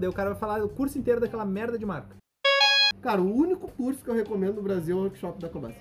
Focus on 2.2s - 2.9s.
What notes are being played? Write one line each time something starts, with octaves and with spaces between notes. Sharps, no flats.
C#5
G#5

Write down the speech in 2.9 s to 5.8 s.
Cara, o único curso que eu recomendo no Brasil é o workshop da Cobas.